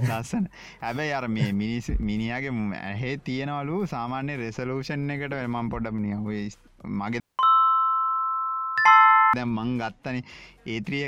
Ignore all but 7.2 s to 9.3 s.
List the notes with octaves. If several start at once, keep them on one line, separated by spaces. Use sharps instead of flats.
C6 E6
A6
A5 C6 E6 C7